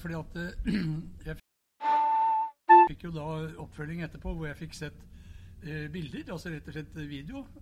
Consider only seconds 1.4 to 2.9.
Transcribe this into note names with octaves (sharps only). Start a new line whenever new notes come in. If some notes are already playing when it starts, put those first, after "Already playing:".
A5
F4 A5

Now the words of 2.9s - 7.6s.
fikk jo da oppfølging etterpå hvor jeg fikk sett eh, bilder, altså rett og slett video,